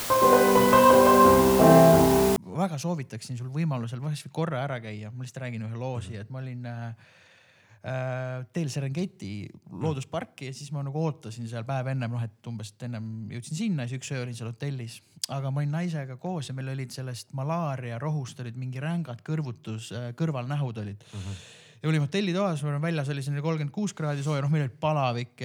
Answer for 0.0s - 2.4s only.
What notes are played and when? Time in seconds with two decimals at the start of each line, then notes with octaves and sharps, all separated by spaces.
0.10 C5 C6
0.22 G3 B3
0.33 B4 B5
0.55 B2 B4 B5
0.72 C5 C6
0.90 G3 B3 C5 C6
1.07 C5 C6
1.24 C2
1.58 C3 E3 A3 C4
1.92 C2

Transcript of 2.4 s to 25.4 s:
väga soovitaksin sul võimalusel vahest korra ära käia, ma lihtsalt räägin ühe loo siia, et ma olin Äh, teel Serengeti loodusparki ja siis ma nagu ootasin seal päev ennem, noh et umbes ennem jõudsin sinna, siis üks öö olin seal hotellis. aga ma olin naisega koos ja meil olid sellest malaaria rohust olid mingi rängad kõrvutus, äh, kõrvalnähud olid mm. -hmm ja olime hotellitoas, väljas oli selline kolmkümmend kuus kraadi sooja, noh, meil oli palavik